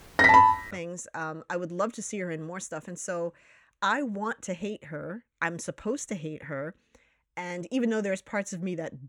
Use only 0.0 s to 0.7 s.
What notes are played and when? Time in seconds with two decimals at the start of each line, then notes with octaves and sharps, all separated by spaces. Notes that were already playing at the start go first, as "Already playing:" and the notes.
0.19 A#6
0.24 B6
0.29 A5
0.34 B5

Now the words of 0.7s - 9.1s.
things. Um, I would love to see her in more stuff. And so, I want to hate her. I'm supposed to hate her. And even though there's parts of me that